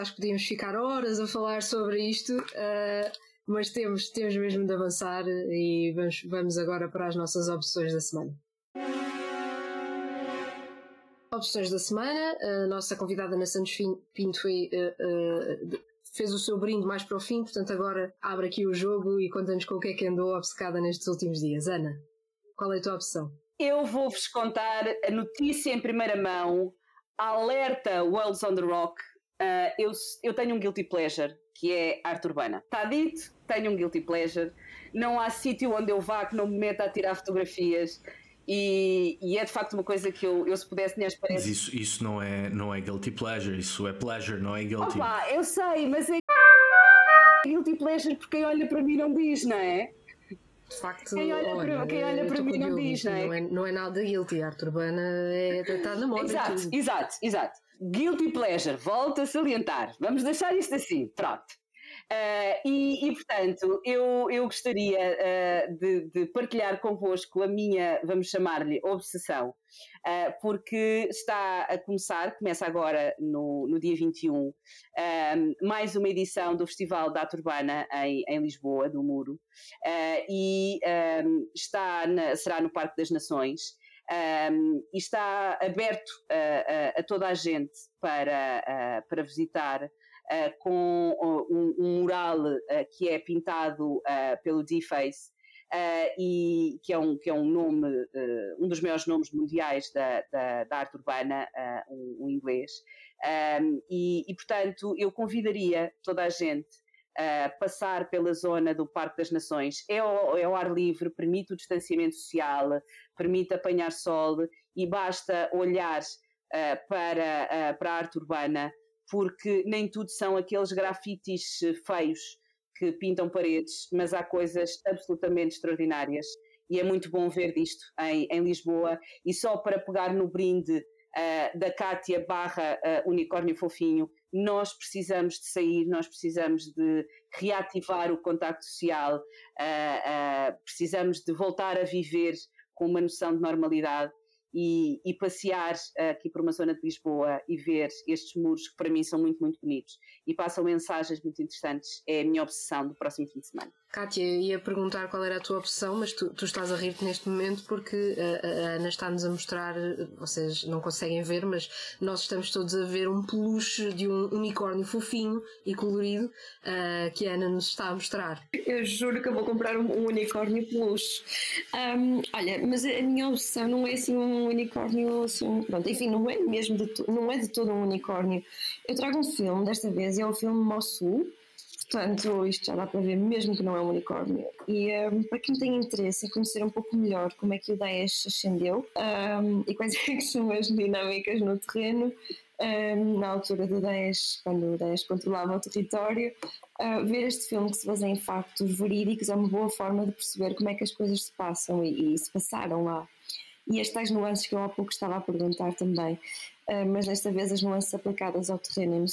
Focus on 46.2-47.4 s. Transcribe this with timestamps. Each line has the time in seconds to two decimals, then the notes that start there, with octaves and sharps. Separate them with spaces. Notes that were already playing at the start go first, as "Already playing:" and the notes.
46.29 D5
46.36 C5
46.72 F#5
46.83 G5
47.07 D#5
47.19 D#5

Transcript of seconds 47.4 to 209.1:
guilty pleasure porque quem olha para mim não diz, não é? De facto, quem olha olha, para, quem olha para mim não diz, não é? não é? Não é nada guilty, a arte urbana é tratada na moda. Exato, exato, exato. Guilty pleasure, volto a salientar. Vamos deixar isto assim, pronto. Uh, e, e, portanto, eu, eu gostaria uh, de, de, partilhar convosco a minha, vamos chamar-lhe, obsessão, uh, porque está a começar, começa agora no, no dia 21, mais uma edição do Festival da Arte Urbana em, em Lisboa, do Muro, e está na, será no Parque das Nações. Um, e está aberto a, a, toda a gente para, para visitar com um, um mural uh, que é pintado pelo D-Face. e que é um, que é um nome, um dos maiores nomes mundiais da, da, da arte urbana, um, um inglês. Um, e, e, portanto, eu convidaria toda a gente a passar pela zona do Parque das Nações. É ao, é ao ar livre, permite o distanciamento social, permite apanhar sol e basta olhar uh, para, uh, para a arte urbana porque nem tudo são aqueles grafites eh, feios que pintam paredes, mas há coisas absolutamente extraordinárias. E é muito bom ver isto em, em Lisboa. E só para pegar no brinde uh, da Cátia barra uh, Unicórnio Fofinho, nós precisamos de sair, nós precisamos de reativar o contacto social, uh, precisamos de voltar a viver com uma noção de normalidade e, e, passear aqui por uma zona de Lisboa e ver estes muros que para mim são muito, muito bonitos e passam mensagens muito interessantes é a minha obsessão do próximo fim de semana. Kátia, ia perguntar qual era a tua opção, mas tu, tu estás a rir-te neste momento porque a, a Ana está-nos a mostrar, vocês não conseguem ver, mas nós estamos todos a ver um peluche de um unicórnio fofinho e colorido uh, que a Ana nos está a mostrar. Eu juro que eu vou comprar um, um unicórnio peluche. Um, olha, mas a minha opção não é assim um unicórnio assim, pronto, enfim, não é mesmo de, não é de todo um unicórnio. Eu trago um filme, desta vez é o filme Mossul Portanto, isto já dá para ver mesmo que não é um unicórnio. E um, para quem tem interesse em conhecer um pouco melhor como é que o Daesh ascendeu um, e quais é são as dinâmicas no terreno, um, na altura do Daesh, quando o Daesh controlava o território, uh, ver este filme que se baseia em factos verídicos é uma boa forma de perceber como é que as coisas se passam e, e se passaram lá. E as tais nuances que eu há pouco estava a perguntar também. Ah, mas desta vez as nuances aplicadas ao terreno